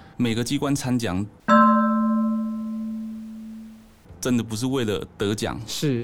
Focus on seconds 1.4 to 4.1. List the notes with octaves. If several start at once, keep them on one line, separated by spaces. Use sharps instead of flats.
A3 D5 C6 E6 G6 G#6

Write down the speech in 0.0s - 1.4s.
每个机关参奖